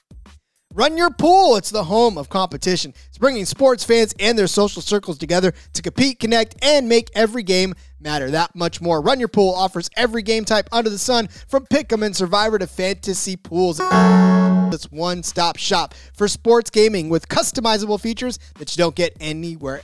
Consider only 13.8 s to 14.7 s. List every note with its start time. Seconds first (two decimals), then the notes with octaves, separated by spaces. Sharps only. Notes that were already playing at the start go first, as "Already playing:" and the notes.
Already playing: F#4
13.91 F#2 F#3 A3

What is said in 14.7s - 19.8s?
It's one stop shop for sports gaming with customizable features that you don't get anywhere